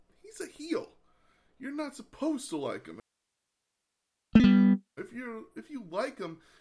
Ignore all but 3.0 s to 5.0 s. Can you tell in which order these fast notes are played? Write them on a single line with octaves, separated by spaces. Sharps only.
A3 B3 G3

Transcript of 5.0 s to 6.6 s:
If you if you like him,